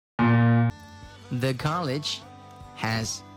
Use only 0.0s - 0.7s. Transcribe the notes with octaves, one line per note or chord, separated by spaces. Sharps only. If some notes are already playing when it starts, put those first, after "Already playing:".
A#2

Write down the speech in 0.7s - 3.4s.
The college has